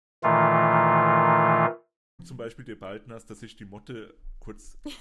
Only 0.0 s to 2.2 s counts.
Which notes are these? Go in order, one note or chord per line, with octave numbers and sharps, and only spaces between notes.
A#2 D#3 E3 A3 F4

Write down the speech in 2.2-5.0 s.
zum Beispiel dir behalten hast, dass ich die Motte kurz